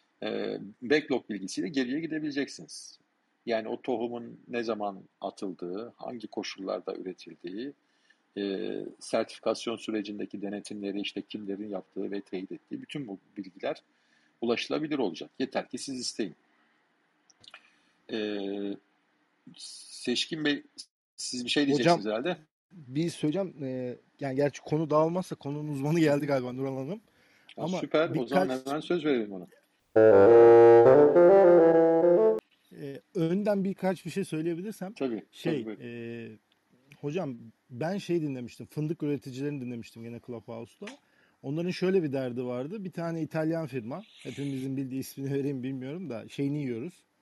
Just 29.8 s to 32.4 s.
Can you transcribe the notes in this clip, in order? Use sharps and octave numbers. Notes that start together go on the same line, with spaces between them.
A2
G2
A#2
C3
D3
F3
G3
F3
E3
E3
F3
A3